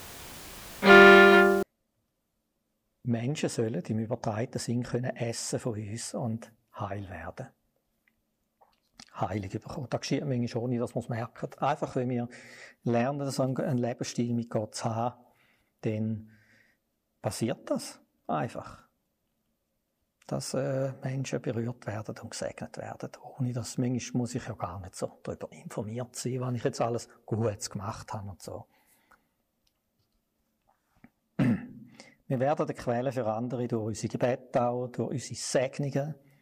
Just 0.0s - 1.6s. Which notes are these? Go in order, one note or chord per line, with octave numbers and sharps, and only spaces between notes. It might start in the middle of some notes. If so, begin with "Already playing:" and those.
G3 F4